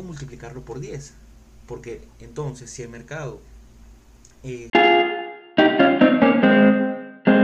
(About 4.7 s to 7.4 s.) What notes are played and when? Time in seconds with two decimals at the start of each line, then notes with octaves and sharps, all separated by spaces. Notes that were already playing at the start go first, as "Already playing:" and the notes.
4.75 F4 G#4
5.58 D#4 G4
5.79 C#4 F4
6.01 C4 D#4
6.22 A#3 C#4
6.43 G#3 C4
7.27 G#3 C4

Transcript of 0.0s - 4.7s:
multiplicarlo por 10. Porque entonces si el mercado eh,